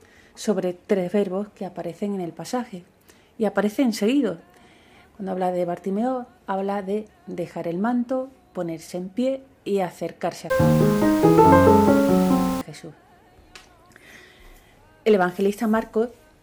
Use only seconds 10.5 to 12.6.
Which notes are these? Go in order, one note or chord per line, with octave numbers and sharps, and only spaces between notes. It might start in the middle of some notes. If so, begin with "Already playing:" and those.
Already playing: C5
D#2
G#3
D#4
E3 G#4
A4
F#2
C5
G#3 A4
C#4
F#3
C4